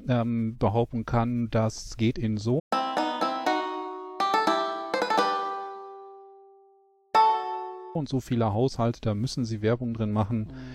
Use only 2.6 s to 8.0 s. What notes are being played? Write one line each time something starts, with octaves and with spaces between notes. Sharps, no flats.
C4 E4
B3 D#4
C4 E4
D#4 F#4
G4
A4
E4 G4
C5
B4
A4
G4 B4
F#4 A4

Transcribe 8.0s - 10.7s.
und so viele Haushalte, da müssen sie Werbung drin machen,